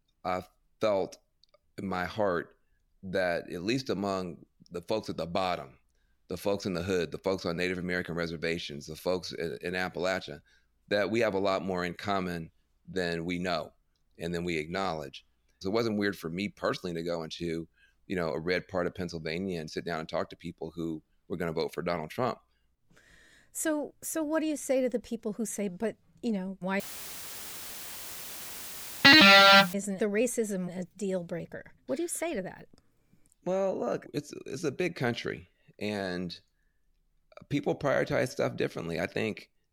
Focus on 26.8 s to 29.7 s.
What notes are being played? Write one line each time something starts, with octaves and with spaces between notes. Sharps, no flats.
C#4
D#4
G3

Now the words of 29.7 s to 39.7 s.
isn't the racism a deal breaker? What do you say to that? Well, look, it's it's a big country, and people prioritize stuff differently. I think